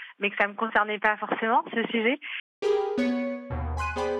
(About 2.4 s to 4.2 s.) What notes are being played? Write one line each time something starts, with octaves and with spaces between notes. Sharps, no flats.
G4 G#4 A#4 G5 B5
B3 C#5 C#7
D#2 B2
G#5 B5 C6 F#6 D#7
B3 G#4 C5 D5 G5 B5